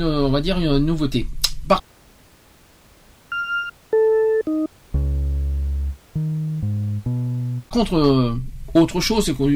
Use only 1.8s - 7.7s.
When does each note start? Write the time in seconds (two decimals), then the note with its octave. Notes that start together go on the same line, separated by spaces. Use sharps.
3.32 F6
3.93 A4
4.47 D#4
4.94 C#2
6.15 D#3
6.62 G#2
7.06 B2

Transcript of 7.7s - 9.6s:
contre, euh, autre chose, c'est qu'au